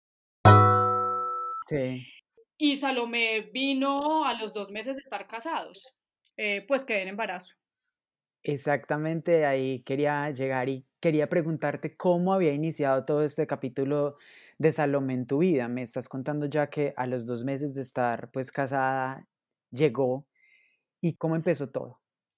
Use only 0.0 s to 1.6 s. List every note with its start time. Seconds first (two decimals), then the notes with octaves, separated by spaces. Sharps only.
0.45 G#2 F#4 B4 D#5 E6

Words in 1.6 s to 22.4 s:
Sí. Y Salomé vino a los dos meses de estar casados, eh, pues quedé en embarazo. Exactamente, ahí quería llegar y quería preguntarte cómo había iniciado todo este capítulo de Salomé en tu vida. Me estás contando ya que a los dos meses de estar pues casada llegó y cómo empezó todo.